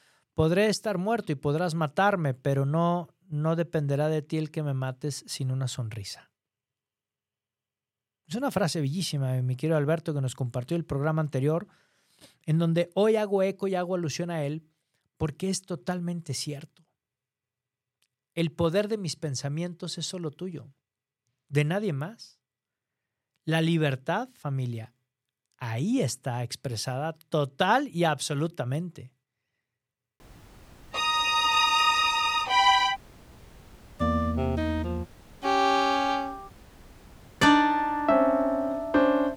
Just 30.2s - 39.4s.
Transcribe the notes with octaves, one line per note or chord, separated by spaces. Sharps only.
A#5 D#6
G5 B5
E2 A#3 D5
C3
D#4
F3
C#4 G4
D4 D#4 D5 A6
C4 C#4 E5
C#4 D4 C5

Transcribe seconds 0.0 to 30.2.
podré estar muerto y podrás matarme, pero no, no dependerá de ti el que me mates sin una sonrisa. Es una frase bellísima mi querido Alberto que nos compartió el programa anterior, en donde hoy hago eco y hago alusión a él, porque es totalmente cierto. El poder de mis pensamientos es solo tuyo de nadie más. La libertad, familia, ahí está expresada total y absolutamente.